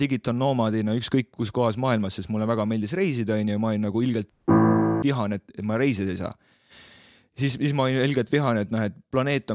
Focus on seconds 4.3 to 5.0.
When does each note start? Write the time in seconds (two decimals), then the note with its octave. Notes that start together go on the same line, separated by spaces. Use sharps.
4.48 A1 A2 E3